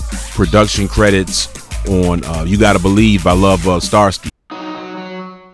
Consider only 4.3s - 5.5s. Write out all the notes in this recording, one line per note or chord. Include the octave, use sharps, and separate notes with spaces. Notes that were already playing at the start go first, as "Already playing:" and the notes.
F#3 D#4
F#3
F#3